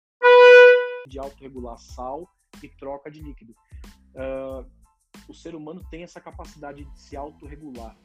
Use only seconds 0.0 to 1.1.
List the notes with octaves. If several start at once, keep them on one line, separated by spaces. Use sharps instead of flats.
B4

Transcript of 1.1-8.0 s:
de autorregular sal e troca de líquido. Uh, o ser humano tem essa capacidade de se autorregular.